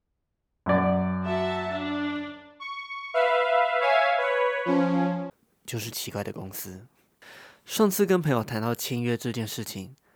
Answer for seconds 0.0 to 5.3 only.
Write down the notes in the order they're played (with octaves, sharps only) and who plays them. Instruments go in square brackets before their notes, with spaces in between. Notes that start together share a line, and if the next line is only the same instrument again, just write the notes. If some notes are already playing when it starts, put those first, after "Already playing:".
[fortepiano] F#2 D5
[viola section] F#4 E5 A5
D4
[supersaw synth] C#6
B4 E5 F5
C#5 E5 F5 G#5
B4 C#5
F3 C#4